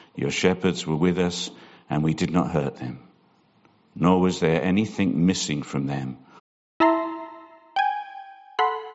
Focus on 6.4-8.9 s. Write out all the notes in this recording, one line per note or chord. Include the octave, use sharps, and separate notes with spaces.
E4 E5 A5 A#5 C6
G5 G#5
A4 F#5 B5 C6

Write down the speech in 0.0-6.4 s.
your shepherds were with us, and we did not hurt them. Nor was there anything missing from them